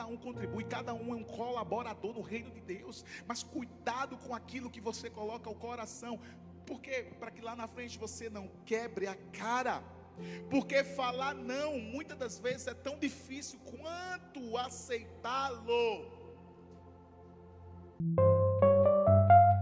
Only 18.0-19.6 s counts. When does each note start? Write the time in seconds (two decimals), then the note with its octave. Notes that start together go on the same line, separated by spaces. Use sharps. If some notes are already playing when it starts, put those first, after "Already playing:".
Already playing: E3
18.18 G2 C5
18.62 G3 C#5
18.86 D5
19.07 G2 E5
19.30 F5